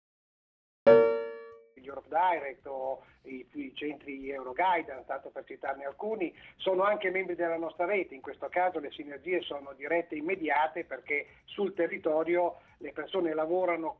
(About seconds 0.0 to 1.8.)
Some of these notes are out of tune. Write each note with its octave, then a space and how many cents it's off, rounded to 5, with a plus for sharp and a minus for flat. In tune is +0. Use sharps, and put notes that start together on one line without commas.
A#4 -30 D5 -45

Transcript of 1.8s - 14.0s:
gli Europe Direct o i, i centri Euroguidance, tanto per citarne alcuni, sono anche membri della nostra rete. In questo caso le sinergie sono dirette e immediate perché sul territorio le persone lavorano